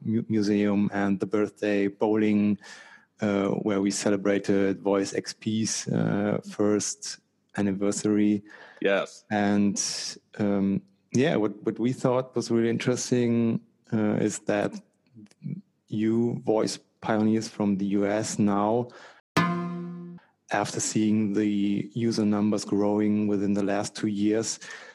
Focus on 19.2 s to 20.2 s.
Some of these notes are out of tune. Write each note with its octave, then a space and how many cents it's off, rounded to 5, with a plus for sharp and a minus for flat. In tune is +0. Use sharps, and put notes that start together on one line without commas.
F3 +0 B3 +0 F4 -20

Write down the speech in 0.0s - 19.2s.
mu museum and the birthday bowling, uh, where we celebrated Voice XP's uh, first anniversary. Yes, and um, yeah, what what we thought was really interesting uh, is that you voice pioneers from the US now